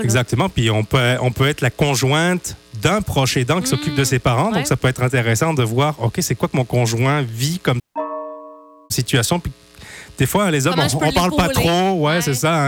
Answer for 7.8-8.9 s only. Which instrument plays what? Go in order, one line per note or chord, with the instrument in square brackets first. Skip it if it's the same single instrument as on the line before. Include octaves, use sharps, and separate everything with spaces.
[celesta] D4 B5 C#6 [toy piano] A#4 D#5 A#5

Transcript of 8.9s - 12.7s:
situation? Puis des fois, les hommes, on, on parle pas trop. Ouais, Ouais. c'est ça.